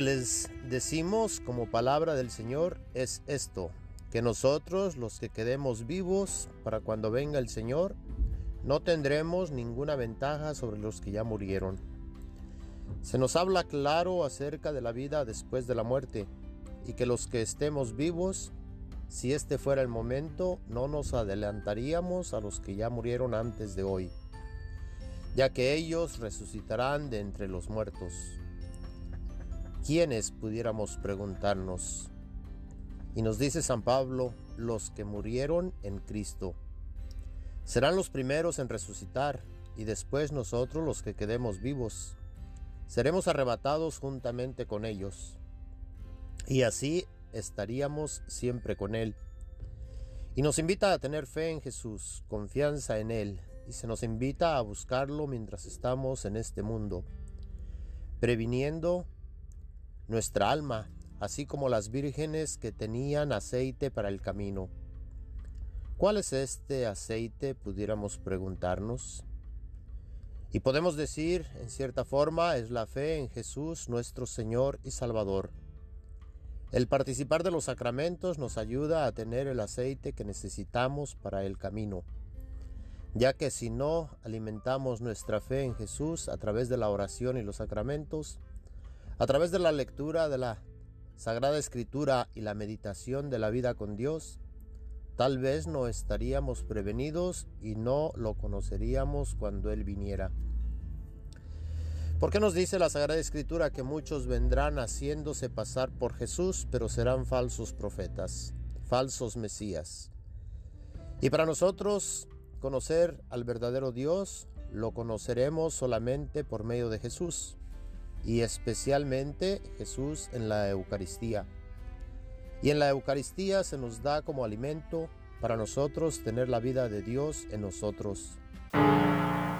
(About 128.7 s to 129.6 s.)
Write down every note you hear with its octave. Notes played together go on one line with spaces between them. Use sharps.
A#1 G2 D3 G#4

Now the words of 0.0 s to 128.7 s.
les decimos como palabra del Señor es esto, que nosotros, los que quedemos vivos para cuando venga el Señor, no tendremos ninguna ventaja sobre los que ya murieron. Se nos habla claro acerca de la vida después de la muerte y que los que estemos vivos, si este fuera el momento, no nos adelantaríamos a los que ya murieron antes de hoy, ya que ellos resucitarán de entre los muertos. ¿Quiénes pudiéramos preguntarnos? Y nos dice San Pablo, los que murieron en Cristo. Serán los primeros en resucitar y después nosotros los que quedemos vivos. Seremos arrebatados juntamente con ellos. Y así estaríamos siempre con Él. Y nos invita a tener fe en Jesús, confianza en Él, y se nos invita a buscarlo mientras estamos en este mundo, previniendo nuestra alma, así como las vírgenes que tenían aceite para el camino. ¿Cuál es este aceite? pudiéramos preguntarnos. Y podemos decir, en cierta forma, es la fe en Jesús nuestro Señor y Salvador. El participar de los sacramentos nos ayuda a tener el aceite que necesitamos para el camino, ya que si no alimentamos nuestra fe en Jesús a través de la oración y los sacramentos, a través de la lectura de la Sagrada Escritura y la meditación de la vida con Dios, tal vez no estaríamos prevenidos y no lo conoceríamos cuando Él viniera. ¿Por qué nos dice la Sagrada Escritura que muchos vendrán haciéndose pasar por Jesús, pero serán falsos profetas, falsos mesías? Y para nosotros conocer al verdadero Dios lo conoceremos solamente por medio de Jesús y especialmente Jesús en la Eucaristía. Y en la Eucaristía se nos da como alimento para nosotros tener la vida de Dios en nosotros.